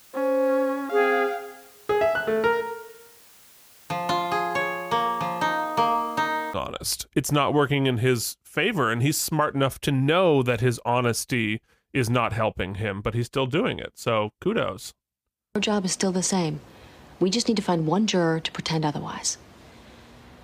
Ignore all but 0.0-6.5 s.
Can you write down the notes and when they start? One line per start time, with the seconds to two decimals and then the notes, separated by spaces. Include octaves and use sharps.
0.14 C#4 C5
0.92 C4 G#4 F5 G5
1.89 G#4
2.01 E5
2.15 F#6
2.27 A3
2.44 A#4
3.90 F3
4.09 F4
4.31 G#4
4.55 C#5
4.91 A#3
5.21 F3
5.41 D#4
5.77 A#3
6.17 D#4